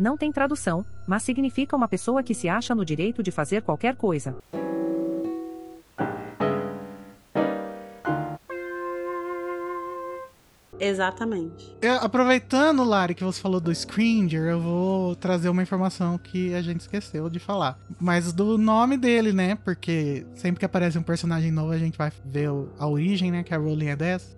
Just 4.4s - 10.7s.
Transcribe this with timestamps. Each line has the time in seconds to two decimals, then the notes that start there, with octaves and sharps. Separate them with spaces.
4.53 E3 F#3 G3 C4 C#4
5.24 F#4
5.98 A#1 G#2 G4 F#6
6.40 G2 C#3 G#3 B3 D#5 E5
7.35 G3 A#3 C#4 D#4 B4 D5
8.05 D2 D#3 F4 C6 F#6
8.49 F4 C5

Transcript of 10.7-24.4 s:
Exatamente. É, aproveitando, Lari, que você falou do Scringer, eu vou trazer uma informação que a gente esqueceu de falar. Mas do nome dele, né? Porque sempre que aparece um personagem novo, a gente vai ver a origem, né? Que a Rowling é dessa.